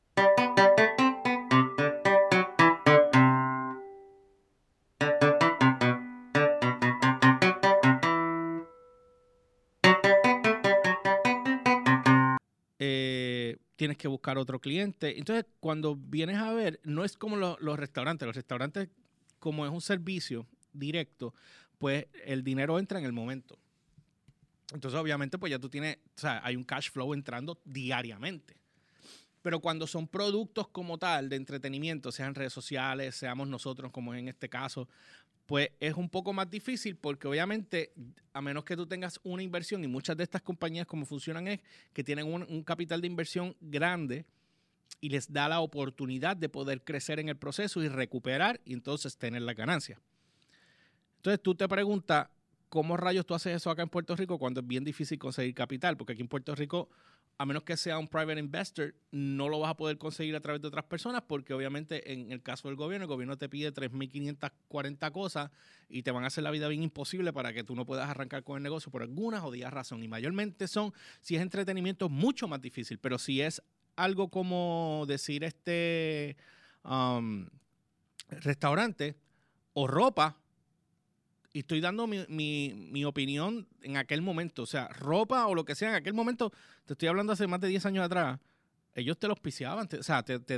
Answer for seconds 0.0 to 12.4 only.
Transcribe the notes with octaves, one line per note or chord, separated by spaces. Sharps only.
G3
B3
G3
A3
C4
B3
C3
D3
G3
F#3
E3
D3
C3
D3
D3
E3
C3
B2
D3
B2
B2
C3
C3
F#3
G3
C3
E3
F#3
G3
B3
A3
G3
F#3
G3
B3
C4
B3
C3
C3